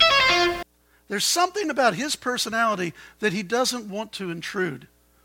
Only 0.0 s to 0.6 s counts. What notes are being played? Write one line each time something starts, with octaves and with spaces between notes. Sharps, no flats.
E5
C#5
C5
F4